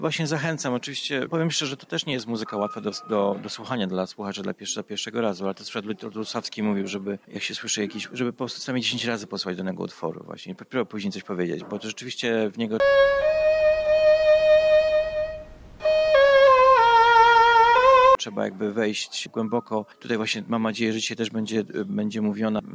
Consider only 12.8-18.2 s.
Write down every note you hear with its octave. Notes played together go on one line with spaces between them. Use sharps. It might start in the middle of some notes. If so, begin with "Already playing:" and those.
Already playing: C#5
D#5
D#5
D#5
C#5
C5
A#4
C5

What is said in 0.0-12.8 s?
właśnie zachęcam. Oczywiście powiem szczerze, że to też nie jest muzyka łatwa do, do, do słuchania dla słuchaczy dla pierwszego, pierwszego razu, ale to przykład Lusawski mówił, żeby jak się słyszy jakiś, żeby po prostu sami 10 razy posłuchać danego utworu właśnie. Dopiero później coś powiedzieć, bo to rzeczywiście w niego